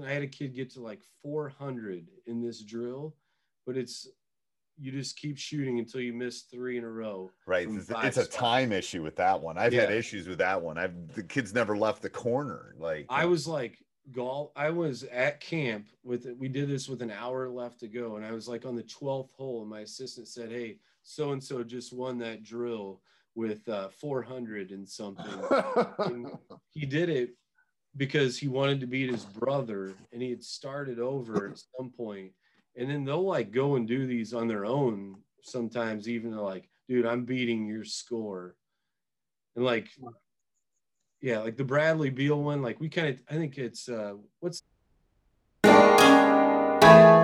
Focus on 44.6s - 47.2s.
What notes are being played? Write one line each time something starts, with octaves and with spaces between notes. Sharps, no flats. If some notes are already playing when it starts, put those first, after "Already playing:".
D#2 D#3 G#3 B3 D4
C#4 G#4
E3 A3 G#4 E5 G#6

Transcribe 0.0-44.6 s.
I had a kid get to like 400 in this drill, but it's you just keep shooting until you miss three in a row. Right. It's, five it's a time issue with that one. I've had issues with that one. I've the kids never left the corner. Like I was like golf. I was at camp with we did this with an hour left to go, and I was like on the twelfth hole, and my assistant said, "Hey, so and so just won that drill with uh, 400 and something." and he did it because he wanted to beat his brother, and he had started over at some point, and then they'll like go and do these on their own sometimes. Even they're like, "Dude, I'm beating your score," and like yeah, like the Bradley Beal one, like we kind of, I think it's uh, what's